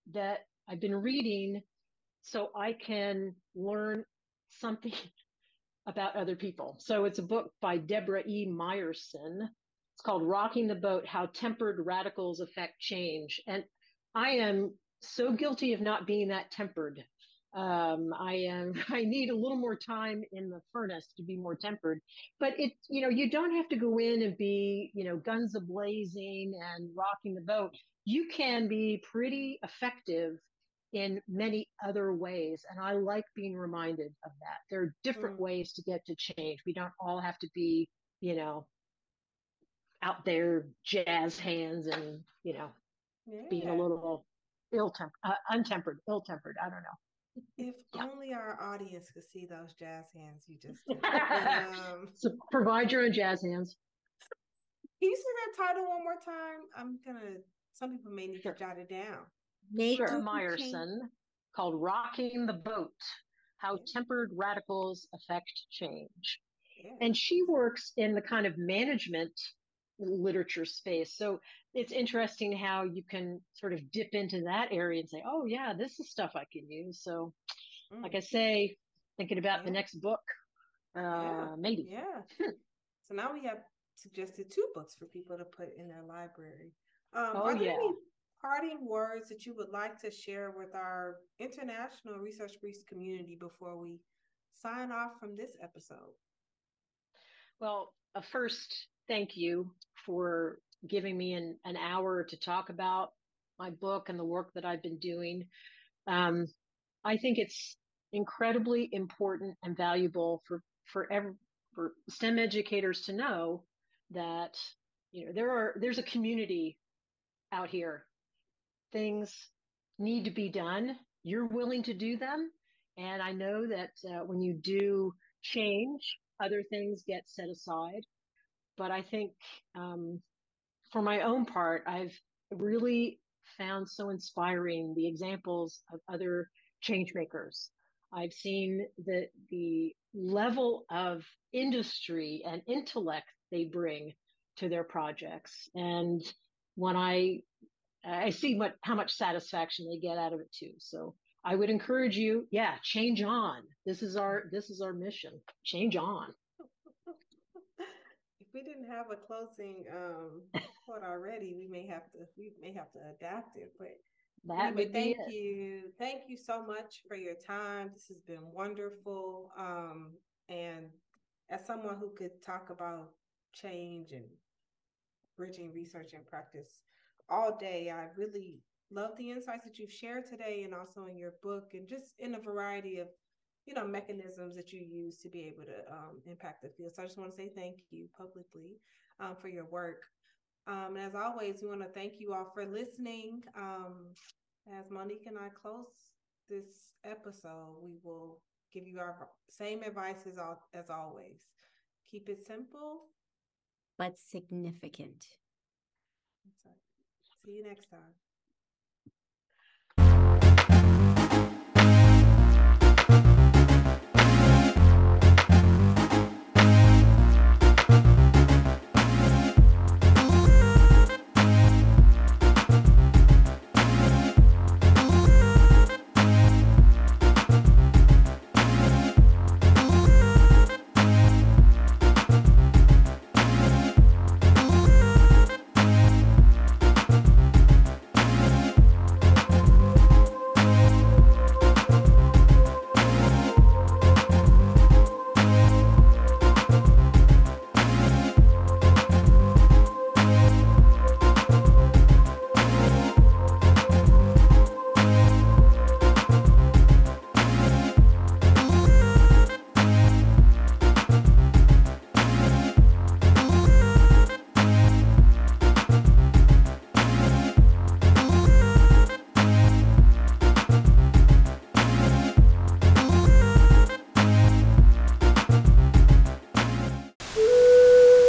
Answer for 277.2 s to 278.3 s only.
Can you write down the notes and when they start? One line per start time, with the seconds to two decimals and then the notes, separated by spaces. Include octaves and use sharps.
277.35 A4
277.47 B4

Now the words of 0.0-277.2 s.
that I've been reading so I can learn something about other people. So it's a book by Deborah E. Meyerson. It's called Rocking the Boat How Tempered Radicals Affect Change. And I am so guilty of not being that tempered um, I am I need a little more time in the furnace to be more tempered. But it, you know, you don't have to go in and be, you know, guns a blazing and rocking the boat. You can be pretty effective in many other ways. And I like being reminded of that. There are different mm. ways to get to change. We don't all have to be, you know, out there jazz hands and, you know, yeah. being a little ill tempered, uh, untempered, ill tempered. I don't know. If yeah. only our audience could see those jazz hands you just did. um, so provide your own jazz hands. Can you say that title one more time? I'm gonna. Some people may need sure. to jot it down. Nate sure. Meyerson called "Rocking the Boat: How yeah. Tempered Radicals Affect Change," yeah. and she works in the kind of management literature space. So it's interesting how you can sort of dip into that area and say, oh, yeah, this is stuff I can use. So, mm. like I say, thinking about yeah. the next book, uh, yeah. maybe. Yeah. so now we have suggested two books for people to put in their library. Um, oh, are there yeah. any parting words that you would like to share with our international Research Briefs community before we sign off from this episode? Well, uh, first, thank you for giving me an, an hour to talk about my book and the work that I've been doing. Um, I think it's incredibly important and valuable for for every, for STEM educators to know that you know there are there's a community out here. Things need to be done. You're willing to do them, and I know that uh, when you do change, other things get set aside but I think um, for my own part, I've really found so inspiring the examples of other change makers. I've seen the the level of industry and intellect they bring to their projects, and when I I see what how much satisfaction they get out of it too. So I would encourage you, yeah, change on. This is our this is our mission. Change on we didn't have a closing um quote already, we may have to we may have to adapt it. But that anyway, thank it. you. Thank you so much for your time. This has been wonderful. Um and as someone who could talk about change and bridging research and practice all day, I really love the insights that you've shared today and also in your book and just in a variety of you know mechanisms that you use to be able to um, impact the field. So i just want to say thank you publicly um, for your work. Um, and as always we want to thank you all for listening. Um, as monique and i close this episode we will give you our same advice as, as always. Keep it simple. But significant. See you next time